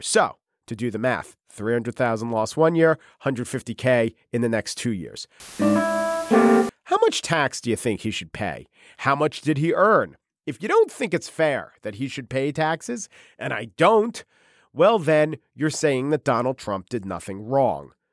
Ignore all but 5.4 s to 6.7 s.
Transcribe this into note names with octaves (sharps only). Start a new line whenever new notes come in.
G#2 D4
E4
A3 A#3 C4 G4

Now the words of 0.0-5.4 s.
So to do the math, 300,000 lost one year, 150K in the next two years.